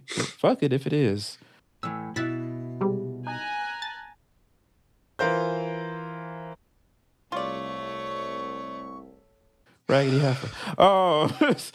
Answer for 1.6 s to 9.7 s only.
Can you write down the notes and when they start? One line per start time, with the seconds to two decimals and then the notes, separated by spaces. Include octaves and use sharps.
1.83 A2 E3 E6
2.16 B2 E4 E5 F#6 A6 B6
2.81 C3 G3 G#3
3.27 D#4 G#5 A#5 F#6
3.82 A5 A6
5.19 E3 F4 A#4 C5 G6
7.32 C2 A3 F4 C#5 D5 C#6